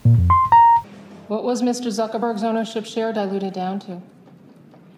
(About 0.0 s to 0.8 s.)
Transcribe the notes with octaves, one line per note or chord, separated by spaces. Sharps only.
A#2
F2
C6
A#5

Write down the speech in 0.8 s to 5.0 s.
What was Mr. Zuckerberg's ownership share diluted down to?